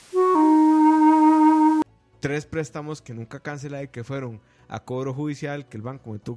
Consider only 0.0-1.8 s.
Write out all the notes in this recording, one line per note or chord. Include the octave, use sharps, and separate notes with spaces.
F#4
D#4